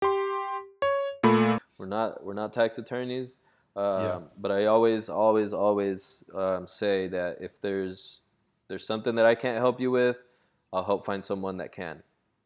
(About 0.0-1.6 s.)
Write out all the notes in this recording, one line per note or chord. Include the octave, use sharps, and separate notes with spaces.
G4 C6
C#5
A#2 A3 B5